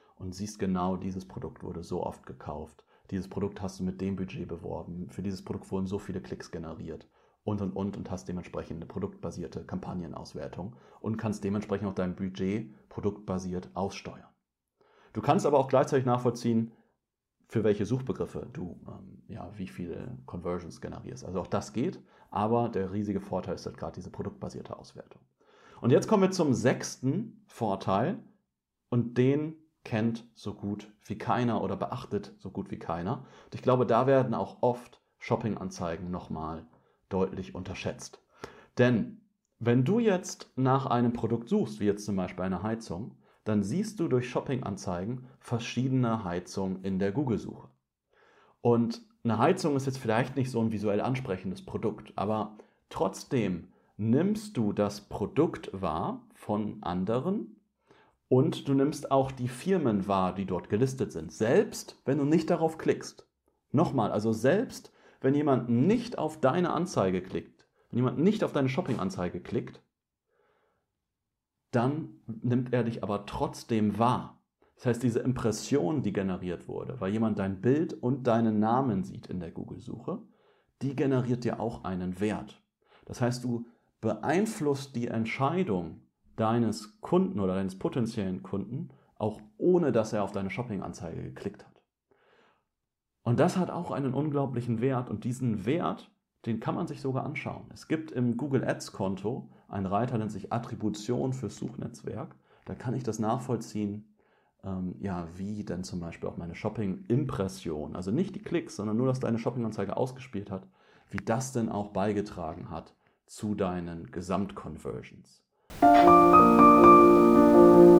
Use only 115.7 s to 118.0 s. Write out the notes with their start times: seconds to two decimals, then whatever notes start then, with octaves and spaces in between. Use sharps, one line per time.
115.82 D4 F5
116.01 F3
116.07 D6
116.21 F3
116.33 D#6
116.39 A#3
116.59 D4 D6
116.77 F3
116.84 D6
116.97 F3
117.17 A#3
117.36 D4
117.54 F3
117.74 F3